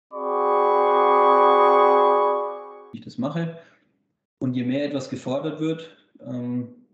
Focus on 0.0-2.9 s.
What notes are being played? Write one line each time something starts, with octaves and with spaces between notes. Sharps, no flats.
C4 F#4 G#4 D5 B5 C#6